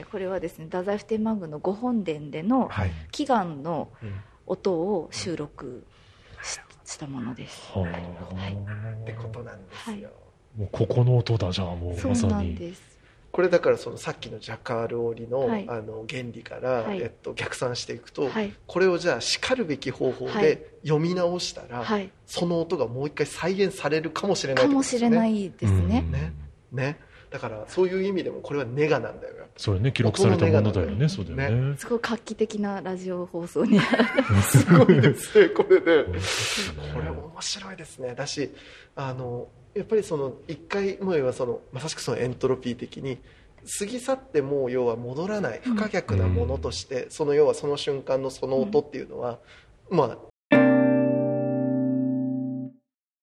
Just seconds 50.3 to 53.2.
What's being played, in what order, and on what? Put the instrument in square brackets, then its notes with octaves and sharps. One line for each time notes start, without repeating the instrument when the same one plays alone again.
[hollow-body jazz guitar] C3 A#3 D4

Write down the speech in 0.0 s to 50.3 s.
これはですね太宰府天満宮の御本殿でのはい。祈願のうん音を収録ししたものです、はい。ってことなんですよ。もうここの音だじゃあもうまさに。ですこれだからそのさっきのジャカール織りの,、はい。あの原理から、はい。えっと、逆算していくと、はい。これをじゃあしかるべき方法はい。で読み直したら、はい。その音がもう一回再現されるかもしれないかもしれなですよねいですね、うん。ね。ね。だからそういう意味でもこれはネガなんだよやっぱそれね。記録されたものだよねそうだよね。すごい画期的なラジオ放送にすごいですねこれね。これ面白いですね。だしあのやっぱりその一回もう要はそのまさしくそのエントロピー的に過ぎ去ってもう要は戻らない不可逆なものとして、その要はその瞬間のその音っていうのは、まあ